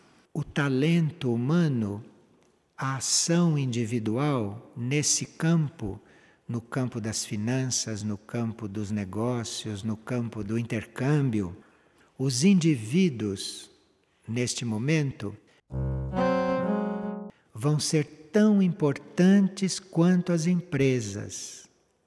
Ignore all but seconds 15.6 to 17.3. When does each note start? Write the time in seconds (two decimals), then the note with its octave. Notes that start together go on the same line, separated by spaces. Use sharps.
15.71 C2
16.13 F#3 C4
16.60 F#3 G#3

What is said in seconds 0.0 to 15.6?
o talento humano, a ação individual nesse campo, no campo das finanças, no campo dos negócios, no campo do intercâmbio, os indivíduos, neste momento,